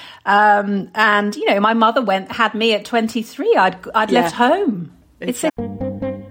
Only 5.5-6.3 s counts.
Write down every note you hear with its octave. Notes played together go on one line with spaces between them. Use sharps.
G2 A#3
G2 C4
G2 C4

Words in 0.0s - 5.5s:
Um, and, you know, my mother went, had me at 23. I'd, I'd yeah. left home. Exactly.